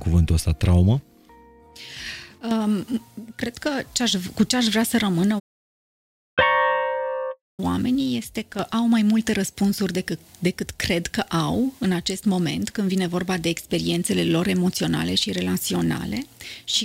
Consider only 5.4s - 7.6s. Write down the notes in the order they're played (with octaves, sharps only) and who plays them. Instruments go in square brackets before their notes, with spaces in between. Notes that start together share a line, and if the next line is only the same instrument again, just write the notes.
[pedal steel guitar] C5 D5 A#5 C#6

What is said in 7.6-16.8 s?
oamenii este că au mai multe răspunsuri decât, decât cred că au în acest moment când vine vorba de experiențele lor emoționale și relaționale și